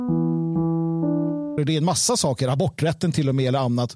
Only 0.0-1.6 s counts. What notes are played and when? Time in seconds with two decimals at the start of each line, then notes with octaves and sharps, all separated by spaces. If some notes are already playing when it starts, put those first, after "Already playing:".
Already playing: B3
0.08 E3
0.55 E3
1.02 D4